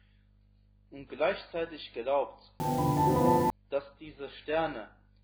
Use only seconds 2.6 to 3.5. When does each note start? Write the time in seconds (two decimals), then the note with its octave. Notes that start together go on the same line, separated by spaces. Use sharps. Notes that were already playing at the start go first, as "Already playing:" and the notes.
Already playing: D3 F3 B3 G5 A5
2.78 D3 B5
2.97 A5
3.07 F3 B3
3.16 B5
3.26 A5